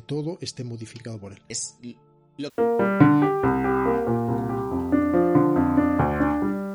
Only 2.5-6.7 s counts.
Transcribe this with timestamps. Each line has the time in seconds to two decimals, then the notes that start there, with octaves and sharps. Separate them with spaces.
2.58 A#3
2.79 G3
3.00 D3
3.22 G4
3.43 C2
3.64 G4
3.86 A#3
4.07 A#2
4.28 C2
4.49 G4
4.71 F2
4.92 D4
5.13 F3
5.35 D3
5.56 F2
5.77 D4
5.99 D2
6.20 D4
6.42 G3